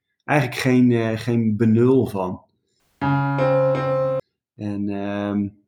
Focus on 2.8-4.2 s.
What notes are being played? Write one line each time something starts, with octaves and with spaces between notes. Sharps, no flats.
C#3
C4
C4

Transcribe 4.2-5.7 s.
En ehm,